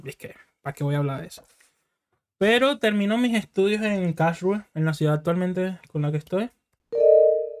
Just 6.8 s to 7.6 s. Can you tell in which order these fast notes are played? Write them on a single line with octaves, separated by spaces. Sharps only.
A#4 D5 A4 D#5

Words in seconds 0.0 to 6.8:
Es que, ¿para qué voy a hablar de eso? Pero termino mis estudios en Karlsruhe, en la ciudad actualmente con la que estoy.